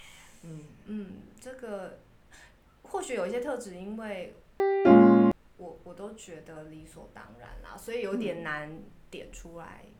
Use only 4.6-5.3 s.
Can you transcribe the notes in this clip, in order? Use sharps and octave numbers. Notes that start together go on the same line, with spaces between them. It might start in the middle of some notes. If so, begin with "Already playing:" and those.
Already playing: G4
A#2 G#3 C#4 F4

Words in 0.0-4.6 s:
嗯。嗯，这个或许有一些特质，因为